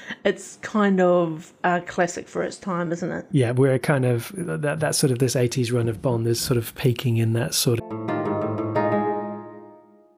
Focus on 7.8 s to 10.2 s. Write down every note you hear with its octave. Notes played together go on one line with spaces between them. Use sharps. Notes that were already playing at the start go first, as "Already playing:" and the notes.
Already playing: F3 A3
A2
D#3 F4 G4
G#2
A2
A2
G#3 D#4 F4
G#3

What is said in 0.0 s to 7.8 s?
it's kind of a classic for its time isn't it yeah, we're kind of that that sort of this eighties run of Bond is sort of peaking in that sort